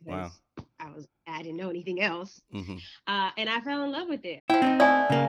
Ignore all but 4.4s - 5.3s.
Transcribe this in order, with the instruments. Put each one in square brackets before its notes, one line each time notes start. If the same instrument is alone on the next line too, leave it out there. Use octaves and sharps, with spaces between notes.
[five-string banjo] F3 G5 [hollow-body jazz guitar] E4
[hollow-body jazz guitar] C4 C#4 D#4
[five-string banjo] A3 B3 E4 [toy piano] D5 G#5
[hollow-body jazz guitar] C#3 A#3